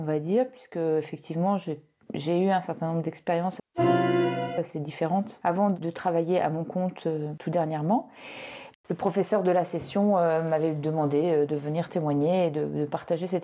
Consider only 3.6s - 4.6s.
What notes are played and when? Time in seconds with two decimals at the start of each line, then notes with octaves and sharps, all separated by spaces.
3.78 C3 F#3 C#4 E4 F4 B4 F5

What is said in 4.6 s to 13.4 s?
assez différentes avant de travailler à mon compte euh, tout dernièrement. Le professeur de la session euh, m'avait demandé euh, de venir témoigner et de, partager cette